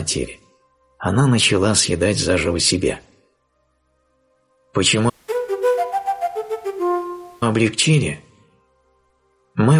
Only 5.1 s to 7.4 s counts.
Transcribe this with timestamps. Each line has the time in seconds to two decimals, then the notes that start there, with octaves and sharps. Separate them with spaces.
5.29 A4
5.33 B4
5.49 G4
5.62 B4
5.78 F5
5.92 G5
6.06 G5
6.21 F5
6.36 A4
6.50 A4
6.64 G4
6.79 F4